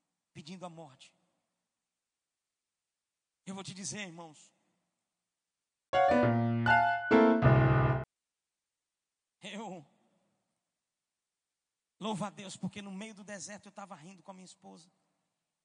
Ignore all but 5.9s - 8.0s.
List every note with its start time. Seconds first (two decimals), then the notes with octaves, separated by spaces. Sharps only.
5.93 C#5 F5 F#5
6.08 B3 D5
6.23 A#2
6.66 F5 G#5 A5 F#6
7.11 A3 A#3 C4 E4 A4
7.42 D1 C2